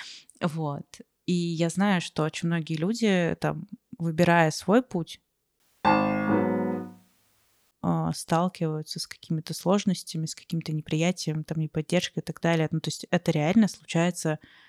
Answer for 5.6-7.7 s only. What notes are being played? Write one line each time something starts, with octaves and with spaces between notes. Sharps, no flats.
G#1 A5
G#2 F#3 B3